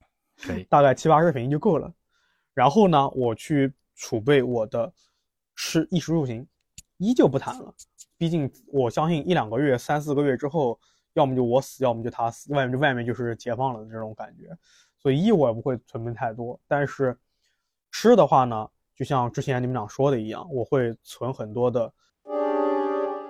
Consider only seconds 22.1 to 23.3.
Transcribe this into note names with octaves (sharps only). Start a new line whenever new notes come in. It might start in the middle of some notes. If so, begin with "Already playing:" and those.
C#4 D4 G4 G#4 D5